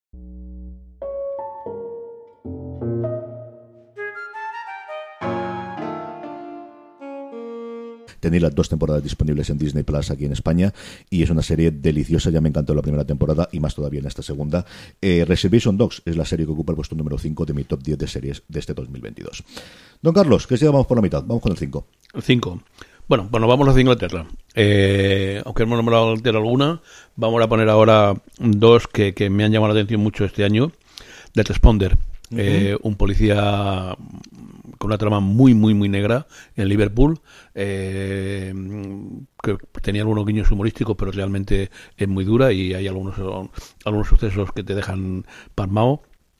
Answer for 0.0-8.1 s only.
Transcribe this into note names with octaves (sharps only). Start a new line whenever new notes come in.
B1
C#5
A5
A#4
F1
A#2
D#5
G#4
F6
A5
A#5
G5
D#5
F#2 A#2 C#5 G#5
D#3 A3 F4
D4
C#4
A#3